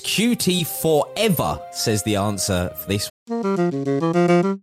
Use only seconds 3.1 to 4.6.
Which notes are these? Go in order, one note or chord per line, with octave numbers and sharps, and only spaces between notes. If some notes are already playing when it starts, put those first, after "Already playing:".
A#3
G3
F3
C#3
C#3
E3
F3
F3
G3